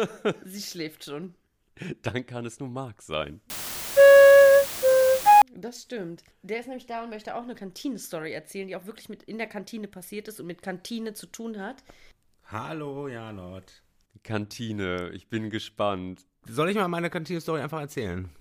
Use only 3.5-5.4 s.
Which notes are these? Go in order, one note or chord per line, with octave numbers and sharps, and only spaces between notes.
C#5
C5
G#5